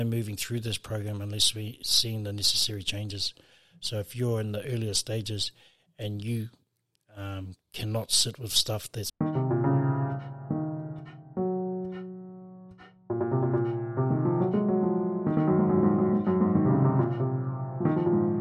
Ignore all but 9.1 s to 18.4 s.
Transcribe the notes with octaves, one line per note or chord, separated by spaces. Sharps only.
D#3
C3
A#2
C#3
D#3
F#3
A#2
A#2
C3
A#2
A#2
C3
D#3
F3
F#3
G#3
F#3
F3
D#3
D#3
F#2
G#2
F#2
A#2
G#2
F#2
G#2
F#2
G#2
D#3
C3
C#3
C3
A#2
C3
F3
D#3
F3
A#2
G#2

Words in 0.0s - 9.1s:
moving through this program unless we're seeing the necessary changes. So, if you're in the earlier stages and you um, cannot sit with stuff that's